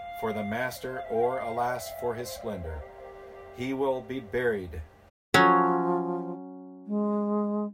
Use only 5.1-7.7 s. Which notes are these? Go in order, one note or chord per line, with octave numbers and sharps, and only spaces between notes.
F3 F#3 C#4
G#3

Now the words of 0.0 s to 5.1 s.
for the master, or alas, for his splendor. He will be buried